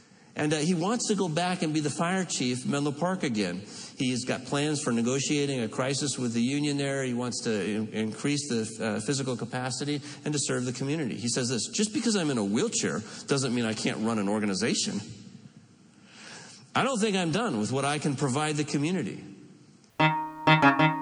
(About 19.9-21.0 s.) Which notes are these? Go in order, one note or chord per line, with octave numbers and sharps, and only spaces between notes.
D#3
D#3
C#3
D#3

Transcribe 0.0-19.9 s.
And uh, he wants to go back and be the fire chief, Menlo Park again. He's got plans for negotiating a crisis with the union there. He wants to in- increase the uh, physical capacity and to serve the community. He says this, just because I'm in a wheelchair doesn't mean I can't run an organization. I don't think I'm done with what I can provide the community.